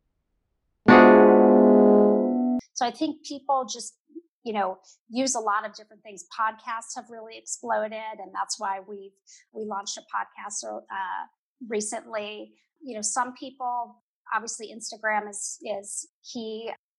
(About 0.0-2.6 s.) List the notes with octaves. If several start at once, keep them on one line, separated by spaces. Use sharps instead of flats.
G#3 B3 D4 F4 F#4 G#4 C5 E5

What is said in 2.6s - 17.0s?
So I think people just you know, use a lot of different things. Podcasts have really exploded, and that's why we've we launched a podcast uh, recently. You know, some people obviously Instagram is is key.